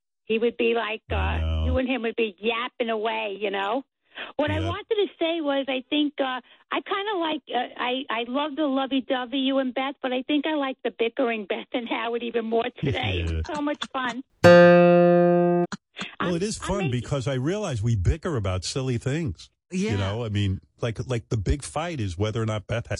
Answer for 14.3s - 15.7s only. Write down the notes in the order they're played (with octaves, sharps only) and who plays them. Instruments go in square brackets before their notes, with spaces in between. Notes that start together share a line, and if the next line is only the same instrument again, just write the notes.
[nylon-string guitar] F3